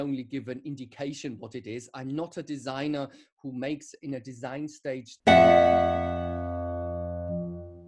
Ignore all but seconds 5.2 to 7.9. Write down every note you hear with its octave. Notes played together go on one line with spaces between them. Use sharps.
F2 E5 F#5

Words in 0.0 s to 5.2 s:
only give an indication what it is. I'm not a designer who makes in a design stage